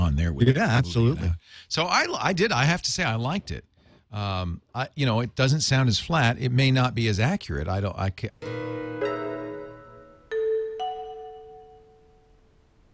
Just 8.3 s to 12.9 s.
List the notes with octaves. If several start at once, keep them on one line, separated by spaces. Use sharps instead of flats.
A#2 D#3 B4
G#4 C#5 E5 A#5 E6
A4
F#5